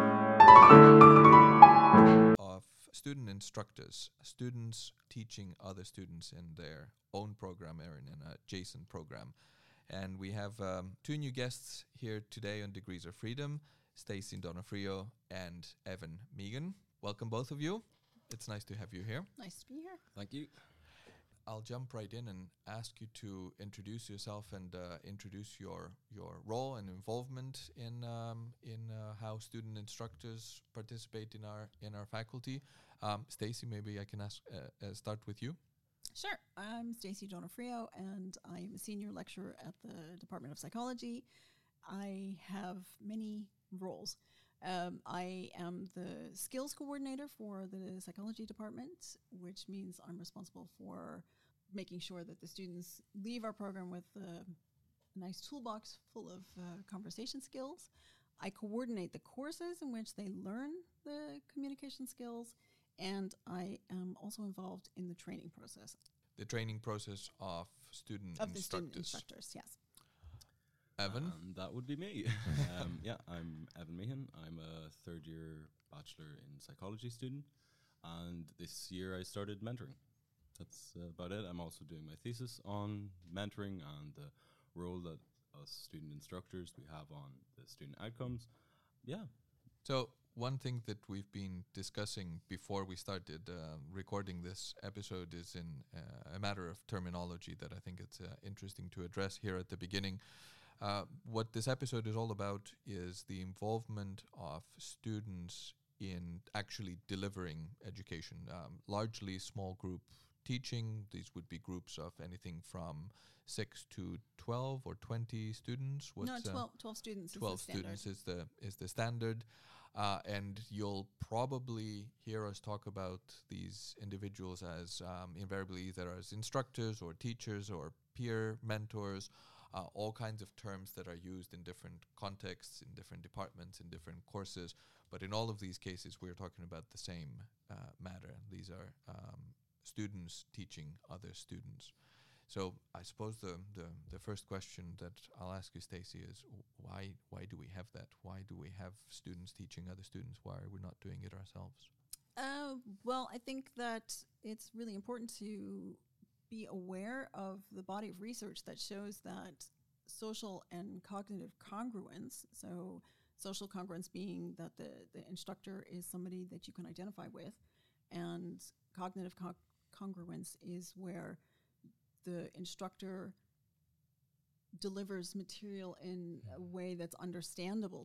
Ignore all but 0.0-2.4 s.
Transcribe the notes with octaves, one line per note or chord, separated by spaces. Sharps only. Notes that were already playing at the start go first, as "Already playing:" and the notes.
Already playing: A2 G#3 C#4
A5
B5
C#6
D6
D3 A3 E4 E6
D6
D6
C#6
B5
G#5
A2 E3 A3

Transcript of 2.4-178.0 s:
of student instructors, students teaching other students in their own program Erin, in an adjacent program. And we have um, two new guests here today on Degrees of Freedom Stacey Donofrio and Evan Meighan. Welcome, both of you. It's nice to have you here. Nice to be here. Thank you. I'll jump right in and ask you to introduce yourself and uh, introduce your your role and involvement in um, in uh, how student instructors participate in our in our faculty. Um, Stacey, maybe I can ask uh, uh start with you. Sure. I'm Stacey Donofrio, and I am a senior lecturer at the Department of Psychology. I have many roles. Um, I am the skills coordinator for the psychology department, which means I'm responsible for making sure that the students leave our program with a nice toolbox full of uh, conversation skills. I coordinate the courses in which they learn the communication skills, and I am also involved in the training process. The training process of student of instructors. the student instructors, yes. Evan? Um, that would be me. um, yeah, I'm Evan Meighan. I'm a third year bachelor in psychology student, and this year I started mentoring. That's uh, about it. I'm also doing my thesis on mentoring and the role that us student instructors we have on the student outcomes. Yeah. So one thing that we've been discussing before we started uh, recording this episode is in uh, a matter of terminology that I think it's uh, interesting to address here at the beginning. Uh, what this episode is all about is the involvement of students in actually delivering education, um, largely small group teaching. These would be groups of anything from six to twelve or twenty students. What's, no, 12, uh, 12 students. Twelve is students is the is the standard, uh, and you'll probably hear us talk about these individuals as um, invariably either as instructors or teachers or peer mentors uh, all kinds of terms that are used in different contexts, in different departments, in different courses. But in all of these cases, we're talking about the same uh, matter. These are um, students teaching other students. So I suppose the, the, the first question that I'll ask you, Stacey, is why why do we have that? Why do we have students teaching other students? Why are we not doing it ourselves? Uh, well, I think that it's really important to be aware of the body of research that shows that social and cognitive congruence, so social congruence being that the, the instructor is somebody that you can identify with, and cognitive co- congruence is where the instructor delivers material in a mm-hmm. way that's understandable